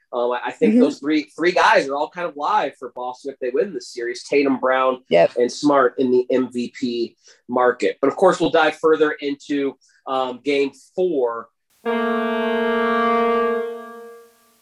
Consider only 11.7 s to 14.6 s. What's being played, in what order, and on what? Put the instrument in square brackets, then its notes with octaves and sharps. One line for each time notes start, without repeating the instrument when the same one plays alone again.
[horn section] A3 A#3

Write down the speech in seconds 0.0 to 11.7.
Um, I think mm-hmm. those three three guys are all kind of live for Boston if they win this series. Tatum, Brown, yep. and Smart in the MVP market. But of course, we'll dive further into um, Game Four